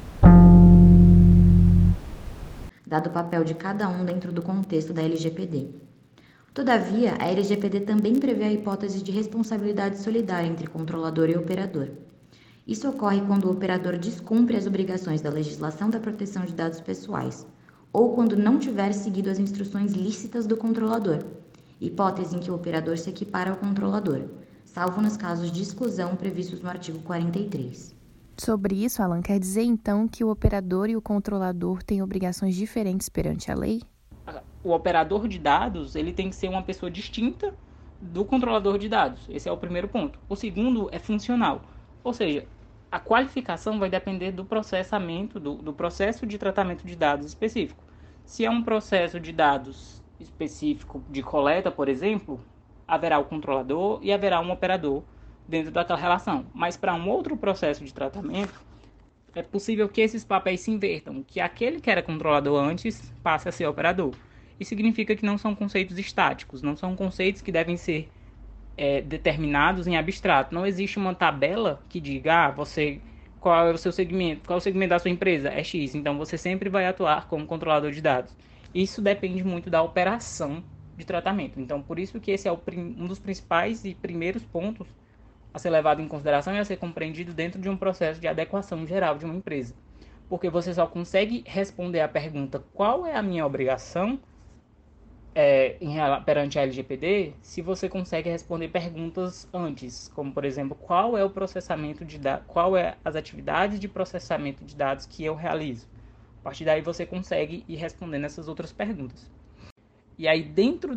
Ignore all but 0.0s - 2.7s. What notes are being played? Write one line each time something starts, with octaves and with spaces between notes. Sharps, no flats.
F#1 F3